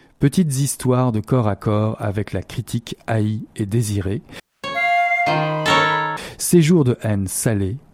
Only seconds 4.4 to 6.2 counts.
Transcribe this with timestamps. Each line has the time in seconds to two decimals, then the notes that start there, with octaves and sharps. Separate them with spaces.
4.64 C#5
4.75 F5
5.26 D#3 F4 C5
5.40 B5
5.66 A4 A#4 C#5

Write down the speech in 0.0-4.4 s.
Petites histoires de corps à corps avec la critique haïe et désirée,